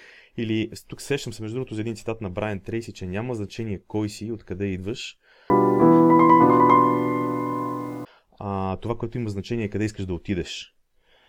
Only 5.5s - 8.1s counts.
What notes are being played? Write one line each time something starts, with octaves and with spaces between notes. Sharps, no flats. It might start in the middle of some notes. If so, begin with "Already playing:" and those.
Already playing: B2 G3 B3 D4 F4 B5
E3 B3 E4
B5
C6
B5
B2 B3 D4 F4
C6
B5
C6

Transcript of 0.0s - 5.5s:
Или тук сещам се между другото за един цитат на Брайан Трейси, че няма значение кой си, откъде идваш,